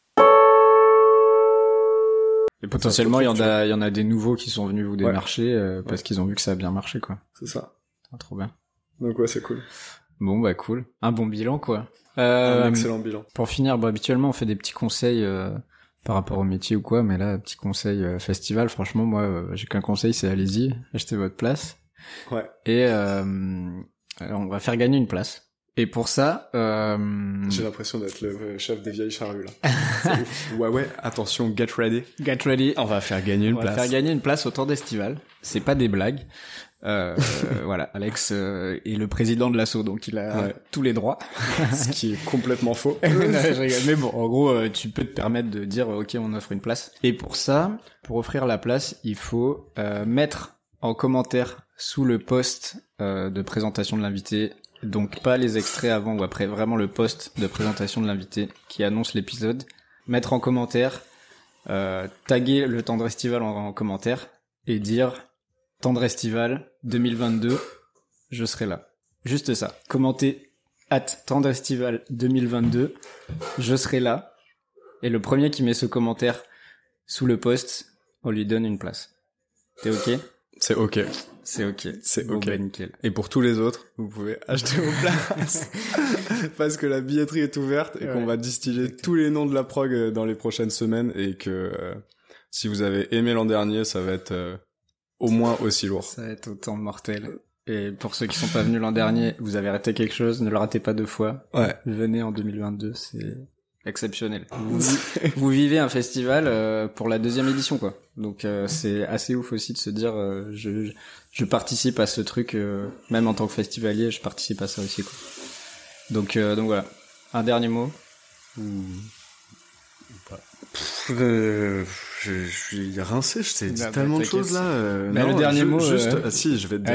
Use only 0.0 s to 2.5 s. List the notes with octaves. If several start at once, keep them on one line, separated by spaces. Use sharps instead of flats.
A4 C#5